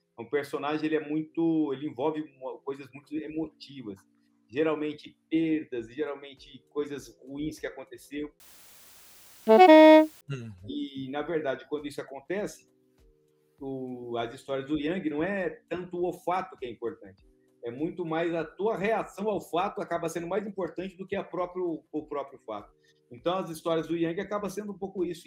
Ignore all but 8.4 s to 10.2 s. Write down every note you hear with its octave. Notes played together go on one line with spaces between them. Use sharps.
A3
F#4
D#4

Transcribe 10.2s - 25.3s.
Uhum. E, na verdade, quando isso acontece, o, as histórias do Yang não é tanto o fato que é importante, é muito mais a tua reação ao fato acaba sendo mais importante do que a próprio, o próprio fato. Então, as histórias do Yang acaba sendo um pouco isso.